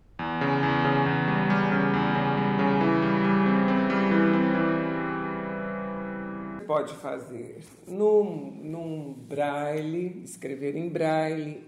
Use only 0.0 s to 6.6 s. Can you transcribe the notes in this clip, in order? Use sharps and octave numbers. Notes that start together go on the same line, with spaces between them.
E2
C#3
E2
C#3
E2
G3
G3
C#3
E2
C#3
G3
C#3
E3
G3
G3
C4
C4
G3
E3
C4
E3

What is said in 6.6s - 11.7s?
pode fazer num, num braille, escrever em braille